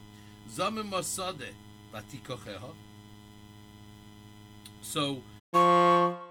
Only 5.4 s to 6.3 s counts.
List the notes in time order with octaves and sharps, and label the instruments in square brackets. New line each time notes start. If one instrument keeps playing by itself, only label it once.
[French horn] F3 [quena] C#6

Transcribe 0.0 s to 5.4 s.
Zamim Masade. So